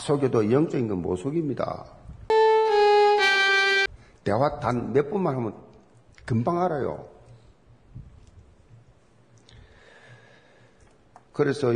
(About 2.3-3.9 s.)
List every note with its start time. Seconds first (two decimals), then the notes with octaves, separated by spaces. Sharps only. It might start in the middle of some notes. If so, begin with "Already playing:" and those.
Already playing: A4
2.69 G#4
3.20 G4